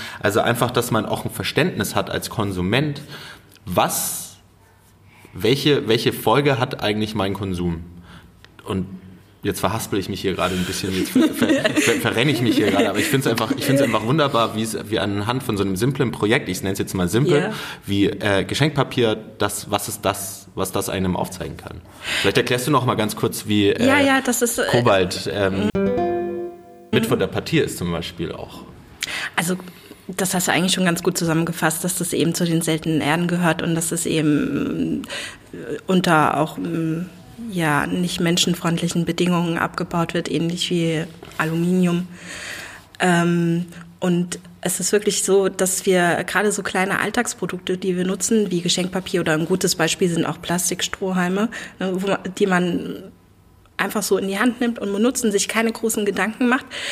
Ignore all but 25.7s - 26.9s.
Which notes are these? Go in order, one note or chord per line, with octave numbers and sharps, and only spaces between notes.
G3
B3
F4